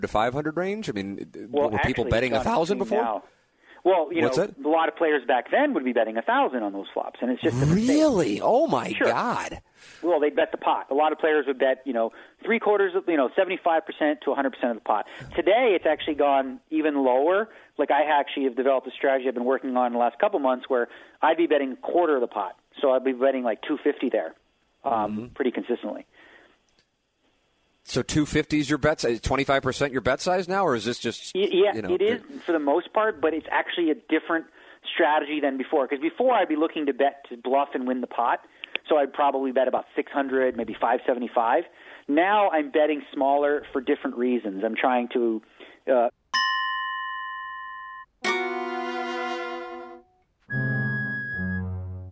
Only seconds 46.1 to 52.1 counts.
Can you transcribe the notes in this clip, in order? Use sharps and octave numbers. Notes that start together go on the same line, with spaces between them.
C6 A6 A#6 F#7
B3 F4 F#4 A#5 D6
A2 C3 G#3 G#6
F#2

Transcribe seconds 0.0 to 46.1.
to 500 range. I mean, Well, were people betting a thousand before? Now. Well, you What's know, that? a lot of players back then would be betting a thousand on those flops, and it's just. Really? Oh my Sure. God! Well, they'd bet the pot. A lot of players would bet, you know, three quarters of, you know, 75% to 100% of the pot. Today, it's actually gone even lower. Like, I actually have developed a strategy I've been working on the last couple months where I'd be betting a quarter of the pot. So I'd be betting like 250 there um, pretty consistently. So 250 is your bet size? 25 percent your bet size now, or is this just Yeah, you know, it is for the most part, but it's actually a different strategy than before. Because before I'd be looking to bet to bluff and win the pot, so I'd probably bet about 600, maybe 575. Now I'm betting smaller for different reasons. I'm trying to. Uh,